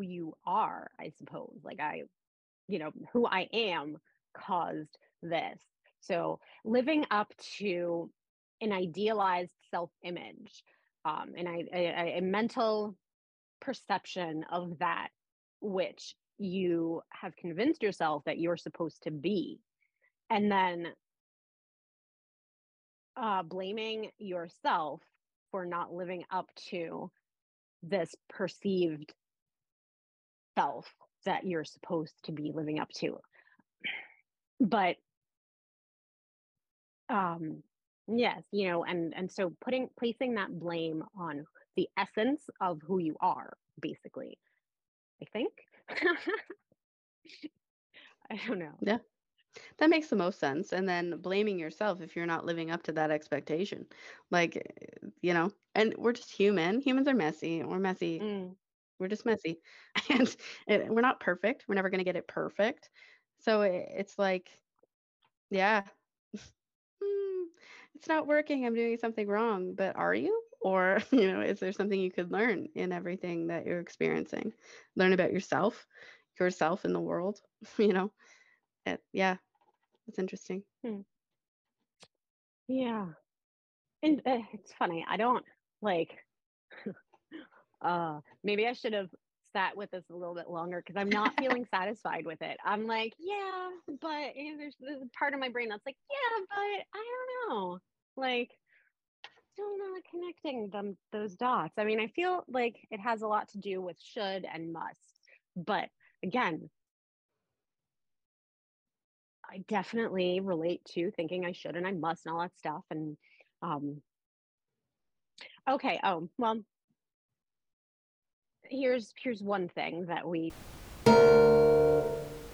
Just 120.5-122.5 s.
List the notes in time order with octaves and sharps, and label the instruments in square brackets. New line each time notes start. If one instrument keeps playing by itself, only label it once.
[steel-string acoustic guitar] D2 A#4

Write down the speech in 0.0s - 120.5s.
you are. I suppose, like I, you know, who I am caused this so living up to an idealized self-image, um, and I, a, a mental perception of that which you have convinced yourself that you're supposed to be, and then uh, blaming yourself for not living up to this perceived self that you're supposed to be living up to. But um yes you know and and so putting placing that blame on the essence of who you are basically i think. I don't know. Yeah. That makes the most sense. And then blaming yourself if you're not living up to that expectation. Like you know and we're just human. Humans are messy. We're messy. Mm. we're just messy. And it, we're not perfect. We're never going to get it perfect. So it, it's like yeah it's not working. I'm doing something wrong. But are you? Or, you know, is there something you could learn in everything that you're experiencing? Learn about yourself, yourself in the world, you know? It, yeah, it's interesting. Hmm. Yeah. And uh, it's funny. I don't like, uh, maybe I should have sat with this a little bit longer because I'm not feeling satisfied with it. I'm like, yeah, but there's, there's part of my brain that's like, yeah, but I don't know. Like, still not connecting them those dots. I mean, I feel like it has a lot to do with should and must. But again, I definitely relate to thinking I should and I must and all that stuff. And um okay, oh well, here's here's one thing that we